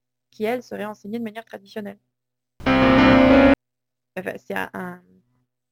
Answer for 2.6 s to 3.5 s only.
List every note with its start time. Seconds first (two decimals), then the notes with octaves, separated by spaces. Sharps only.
2.66 C2 C4
2.82 A#2
2.98 C2 C4 D4
3.14 C2
3.30 B3 C#4